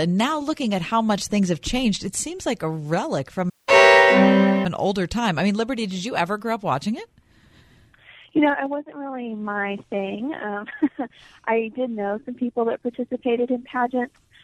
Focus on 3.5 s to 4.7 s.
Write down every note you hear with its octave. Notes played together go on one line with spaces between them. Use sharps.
G4 A#4 B4 C#5 E5
G3 C4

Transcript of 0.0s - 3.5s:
And now looking at how much things have changed, it seems like a relic from